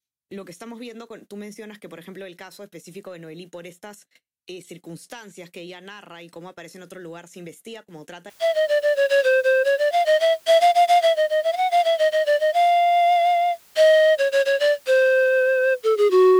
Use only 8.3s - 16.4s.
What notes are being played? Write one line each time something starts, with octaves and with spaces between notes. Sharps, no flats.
E5
D#5
D5
D5
C#5
C#5
C5
C5
C#5
D5
F5
D#5
E5
E5
F5
F5
F5
E5
D#5
D#5
E5
F5
F#5
F5
E5
D#5
D#5
D5
D#5
F5
D#5
C#5
C#5
C#5
D5
C5
A4
G#4
F#4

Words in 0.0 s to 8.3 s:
lo que estamos viendo, tú mencionas que, por ejemplo, el caso específico de Noelí, por estas eh, circunstancias que ella narra y cómo aparece en otro lugar, se investiga como trata